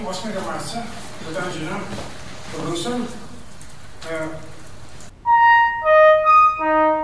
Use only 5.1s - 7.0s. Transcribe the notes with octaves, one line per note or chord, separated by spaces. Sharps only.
A#5
D#5
D#6
D#4